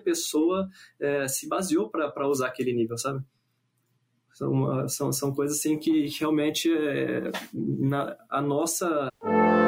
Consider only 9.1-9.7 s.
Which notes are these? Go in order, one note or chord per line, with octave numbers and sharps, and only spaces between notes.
G2 F3 A3 A4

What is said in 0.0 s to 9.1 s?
a pessoa é, se baseou para usar aquele nível, sabe? São, são, são coisas assim que realmente é, na, a, nossa,